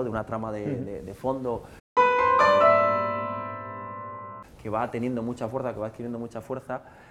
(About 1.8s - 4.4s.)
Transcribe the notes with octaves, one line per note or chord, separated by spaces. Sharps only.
B4 B5
C5 C6
D5 D6
E5 E6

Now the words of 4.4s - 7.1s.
que va teniendo mucha fuerza, que va adquiriendo mucha fuerza,